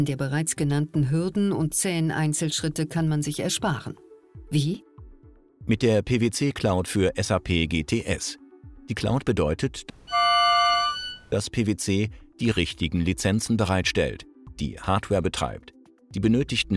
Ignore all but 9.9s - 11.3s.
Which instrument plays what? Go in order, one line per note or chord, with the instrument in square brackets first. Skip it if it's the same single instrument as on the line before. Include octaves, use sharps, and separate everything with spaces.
[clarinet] F5 [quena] D6 [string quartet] F#6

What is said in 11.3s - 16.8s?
dass PwC die richtigen Lizenzen bereitstellt, die Hardware betreibt, die benötigten